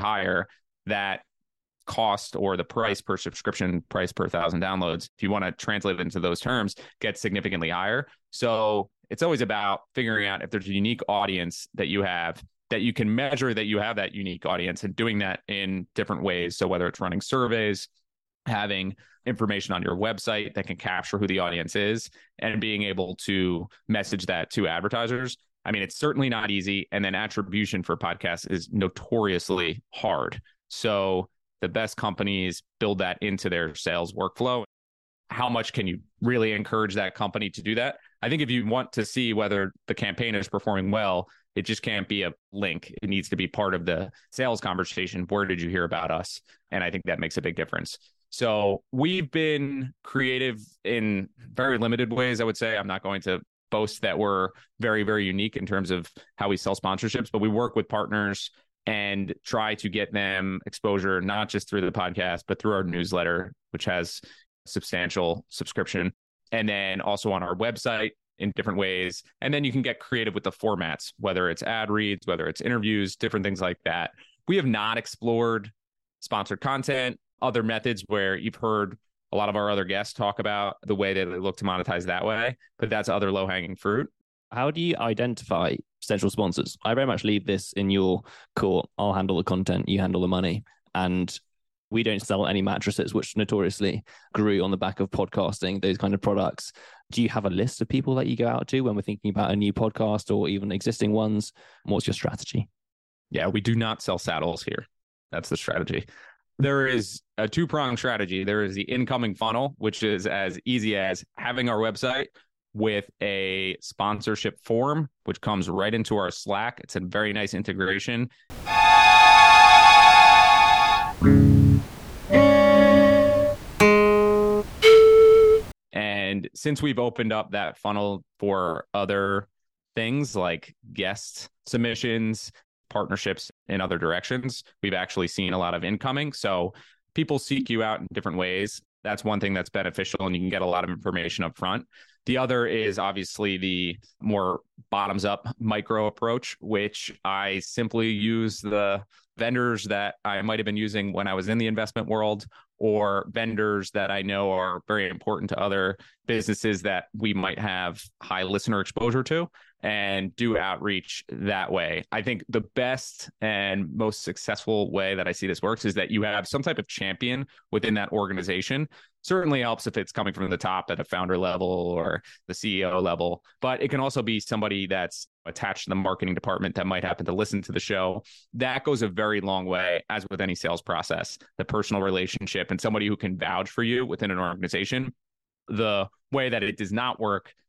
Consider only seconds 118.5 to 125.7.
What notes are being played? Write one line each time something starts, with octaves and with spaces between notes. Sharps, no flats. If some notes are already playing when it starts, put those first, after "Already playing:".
F5 F#5 G#5 A5 C#6 D#6
E2 G#2 C#3
G#2 C#4 D5
G#3
A4